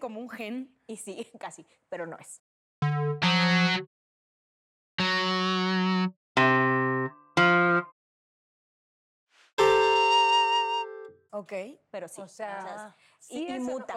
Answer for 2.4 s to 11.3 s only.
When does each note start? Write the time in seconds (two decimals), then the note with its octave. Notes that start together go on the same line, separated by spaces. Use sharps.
2.82 D3
3.23 F3 F#3
5.00 F#3
6.37 C3
7.37 F3
9.58 G4 A4 C5 A#5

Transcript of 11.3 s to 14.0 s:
Ok. Pero sí. O sea, y, sí y es, muta.